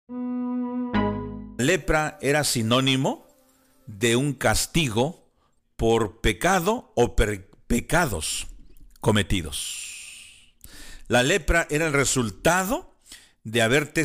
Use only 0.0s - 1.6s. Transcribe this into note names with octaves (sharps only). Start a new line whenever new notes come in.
B3
G#1 G#3 B5